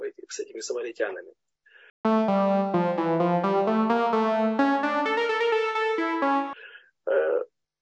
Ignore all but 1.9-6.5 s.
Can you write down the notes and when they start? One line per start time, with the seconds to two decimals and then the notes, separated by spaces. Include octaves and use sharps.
2.05 A3
2.28 G3
2.74 F3
2.98 E3
3.20 F3
3.44 G3
3.67 A3
3.90 A#3
4.13 A3
4.59 C#4
4.83 D4
5.06 A4
5.17 A#4
5.29 A4
5.40 A#4
5.52 A4
5.75 A4
5.98 E4
6.22 C#4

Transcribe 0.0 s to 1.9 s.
с этими самаритянами.